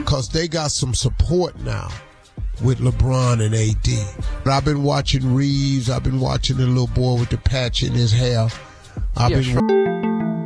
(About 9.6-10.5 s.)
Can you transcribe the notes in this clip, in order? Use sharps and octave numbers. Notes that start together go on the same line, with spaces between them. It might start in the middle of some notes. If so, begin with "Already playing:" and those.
Already playing: A3
G4
F3
A3
E3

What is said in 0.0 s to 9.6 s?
Because they got some support now with LeBron and AD. But I've been watching Reeves. I've been watching the little boy with the patch in his hair. I've Yeah, been Schroeder.